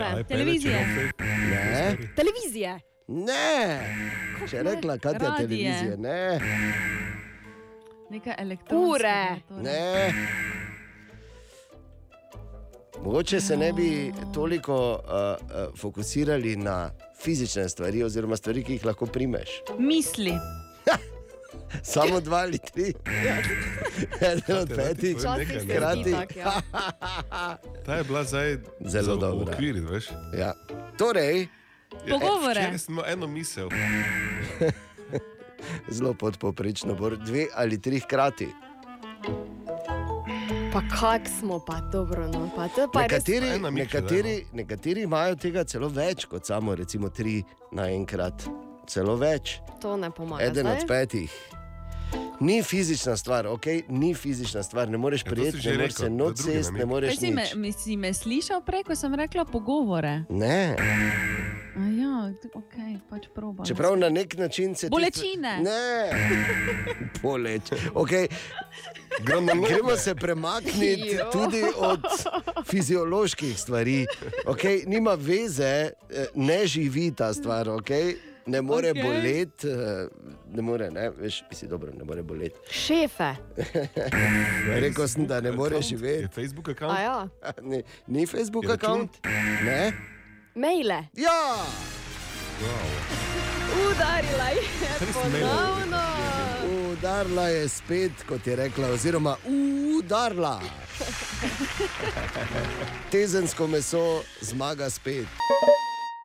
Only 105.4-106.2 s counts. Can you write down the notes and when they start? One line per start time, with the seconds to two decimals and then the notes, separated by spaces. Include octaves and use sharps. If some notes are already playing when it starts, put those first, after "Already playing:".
Already playing: A#5
105.50 C#5
105.62 D#5
105.67 D5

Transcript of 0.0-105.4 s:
IPade, Televizije. Ne. Televizije. Ne. Če je rekla, kaj je televizija, ne. nekaj elektronskega. Ure. ne. Mogoče se ne bi toliko uh, uh, fokusirali na fizične stvari, oziroma stvari, ki jih lahko primeš. Misli. Samo dva ali tri. Eden od petih, Včasih se zdi hkrati. ja. Ta je bila zdaj Zelo dobra. Ukviri, veš? Ja. Torej, Pogovore. Včeraj sem eno misel. zelo podpoprečno, bor, dve ali tri hkrati. Pa kak smo pa dobro, no pa to pa je res. Nekateri, nekateri, nekateri imajo tega celo več kot samo recimo tri naenkrat. Celo več. To ne pomaga. Eden zdaj. od petih. Ni fizična stvar, ok, ni fizična stvar, ne moreš Ja, prijeti, ne moreš se noč namig. ne moreš Kaj si me, si me slišal prej, ko sem rekla pogovore? Ne. A ja, ok, pač probam. Čeprav na nek način se. Bolečine. Ne, boleč. Okay. Gremo, gremo se premakniti tudi od fizioloških stvari. Okay. Nima veze, eh, ne živi ta stvar. Okay. Ne more okay. boleti, eh, ne more, ne, veš, si dobro, ne more boleti. Šefe. Rekel sem, da ne more živeti. Je Facebook A account? ja. Ni, ni Facebook račun? račun? Ne. Maile. Ja! Udarila je ponovno. Udarla je spet, kot je rekla, oziroma udarla. Tezensko meso zmaga spet.